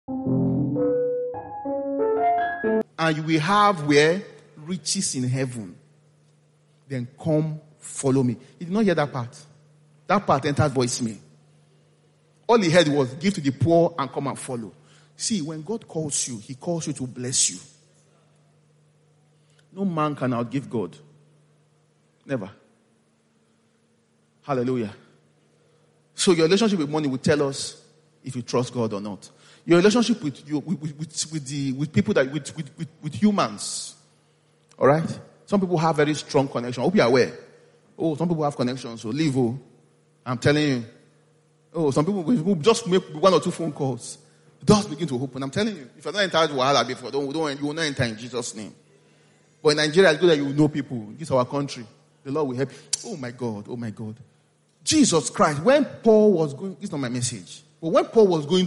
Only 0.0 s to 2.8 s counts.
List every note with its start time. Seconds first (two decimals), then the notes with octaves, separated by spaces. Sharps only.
0.08 C4
0.26 F1
0.56 D3
0.76 B4
1.34 G#5
1.65 C#4
1.99 A4
2.17 F5
2.38 G#6
2.63 A3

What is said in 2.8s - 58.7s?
and you will have where? Riches in heaven. Then come follow me. He did not hear that part. That part entered voicemail. All he heard was give to the poor and come and follow. See, when God calls you, he calls you to bless you. No man can outgive God. Never. Hallelujah. So your relationship with money will tell us if you trust God or not. Your relationship with you, with, with, with, the, with people that, with, with, with, with humans. All right? Some people have very strong connection. I hope you're aware. Oh, some people have connections. So leave. Oh, I'm telling you. Oh, some people will just make one or two phone calls. Doors begin to open. I'm telling you, if you're not entered Wahala before, don't, don't, you will not enter in Jesus' name. But in Nigeria, it's good that you know people. This is our country. The Lord will help you. Oh my God, oh my God. Jesus Christ, when Paul was going, is not my message, but when Paul was going